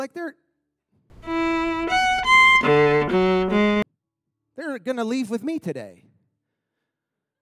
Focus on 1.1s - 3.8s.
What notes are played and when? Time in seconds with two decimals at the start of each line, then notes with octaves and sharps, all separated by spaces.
1.25 E4
1.89 F#5
2.25 C6
2.64 D3
3.09 F#3
3.50 G#3